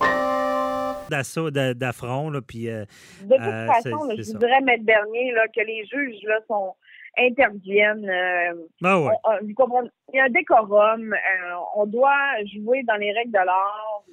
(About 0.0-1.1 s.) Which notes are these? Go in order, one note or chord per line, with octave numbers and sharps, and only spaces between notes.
C4 D5 C6 A6 A#6